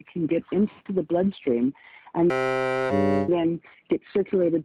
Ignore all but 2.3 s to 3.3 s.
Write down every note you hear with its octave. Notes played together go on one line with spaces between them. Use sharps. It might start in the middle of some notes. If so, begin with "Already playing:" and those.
Already playing: C3
G2 C#3